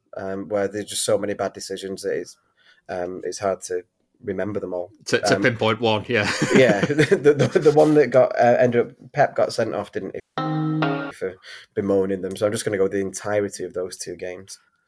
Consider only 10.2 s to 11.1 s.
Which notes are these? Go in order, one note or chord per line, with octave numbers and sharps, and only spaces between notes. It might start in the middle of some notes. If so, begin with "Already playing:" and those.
D#3 C4
C#3 C#4